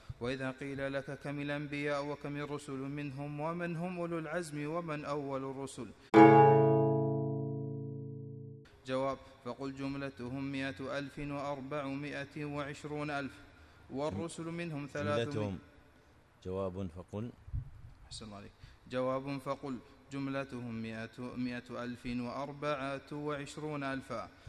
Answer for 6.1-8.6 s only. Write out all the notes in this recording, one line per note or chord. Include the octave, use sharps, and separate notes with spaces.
A2 C#3 C#5